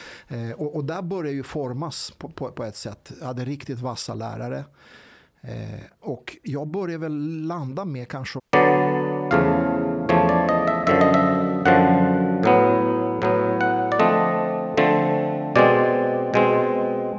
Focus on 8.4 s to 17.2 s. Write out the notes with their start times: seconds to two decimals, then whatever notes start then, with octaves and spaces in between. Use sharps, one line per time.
8.53 D3 F#3 B3 D5
9.31 E2 C#3 F3 A3 F5
10.09 E2 C#3 F3 A3 C#5
10.29 D5
10.49 D#5
10.67 E5
10.87 F#2 D3 F3 E5
11.01 D#5
11.14 E5
11.65 F#2 D3 F3 F#5
12.43 A2 F#3 B3
13.22 A2 F#3 B3
13.61 F#5
13.92 D5
14.00 D3 F3 A3 C4 D#5
14.77 D3 F3 A3 C4
15.56 B2 G#3 C4 D5
16.34 B2 G#3 C4